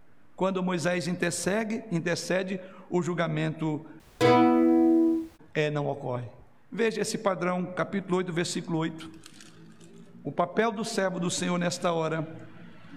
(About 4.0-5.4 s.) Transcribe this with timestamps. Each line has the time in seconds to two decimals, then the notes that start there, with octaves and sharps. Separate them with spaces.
4.21 B3 E4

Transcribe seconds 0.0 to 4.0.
quando Moisés intercede, intercede o julgamento